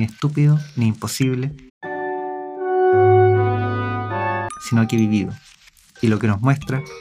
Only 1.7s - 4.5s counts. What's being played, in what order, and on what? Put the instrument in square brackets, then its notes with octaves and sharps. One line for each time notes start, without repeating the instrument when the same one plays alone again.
[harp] D4 F#4 A5
[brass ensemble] F#4 F#5
[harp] G#2
[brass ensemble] A1 B3 [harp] F#4
[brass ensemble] G3 C#5 A5 [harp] F4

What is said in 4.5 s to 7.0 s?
sino que vivido. Y lo que nos muestra